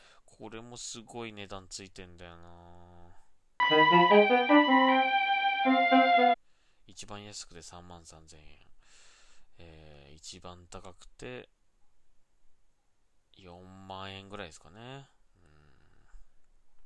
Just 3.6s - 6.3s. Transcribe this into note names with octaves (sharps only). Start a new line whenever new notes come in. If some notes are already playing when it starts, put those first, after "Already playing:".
Already playing: B5
D#3
F3
G#3 G5
B3
D4 B5
C4
G5
C4 F5
C4
B3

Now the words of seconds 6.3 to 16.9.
一番安くて3万3000円。えー、一番高くて 4万円ぐらいですかね。